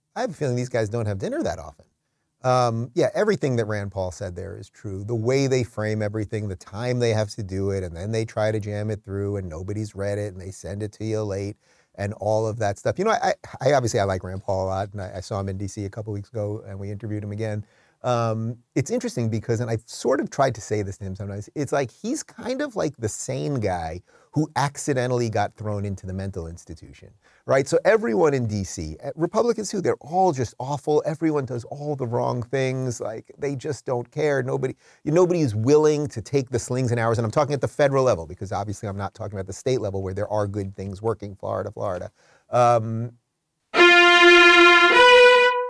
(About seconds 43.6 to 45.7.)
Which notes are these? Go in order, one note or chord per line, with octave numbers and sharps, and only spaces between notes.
F4
B4